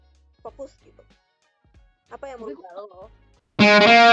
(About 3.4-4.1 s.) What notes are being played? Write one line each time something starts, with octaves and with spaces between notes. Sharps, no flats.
G#3
G#3
A#3